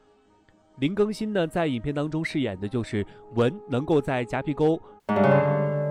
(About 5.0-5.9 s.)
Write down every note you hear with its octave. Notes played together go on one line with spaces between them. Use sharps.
G#2
G2
C#3
D3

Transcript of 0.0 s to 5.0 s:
林更新呢，在影片当中饰演的就是文，能够在夹皮沟